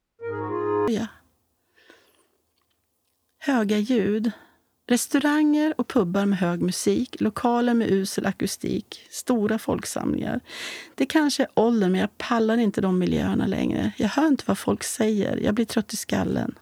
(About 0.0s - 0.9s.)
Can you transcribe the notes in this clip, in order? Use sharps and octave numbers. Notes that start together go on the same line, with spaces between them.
G#2 A#4
G#4
F#4
G#2 F4 G#4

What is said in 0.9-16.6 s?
jag? Höga ljud. Restauranger och pubbar med hög musik, lokaler med usel akustik, stora folksamlingar. Det kanske är åldern, men jag pallar inte de miljöerna längre. Jag hör inte vad folk säger. Jag blir trött i skallen